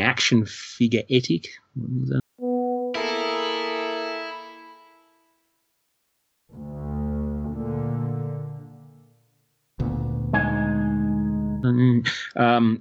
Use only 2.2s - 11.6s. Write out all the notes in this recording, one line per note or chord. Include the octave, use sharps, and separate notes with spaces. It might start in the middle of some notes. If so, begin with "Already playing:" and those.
B3
A#3 E4 G#4 A4
D2
A#2 D3
D2 A#2 B3
G#3 D#4 G#5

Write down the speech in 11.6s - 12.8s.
um,